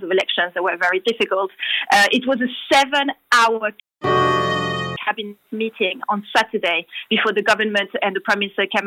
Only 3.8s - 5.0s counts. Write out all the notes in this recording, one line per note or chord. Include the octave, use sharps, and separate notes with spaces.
F1 E3 G3 D4 F#4 G4 D#5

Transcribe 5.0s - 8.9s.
cabinet meeting on Saturday before the government and the prime minister came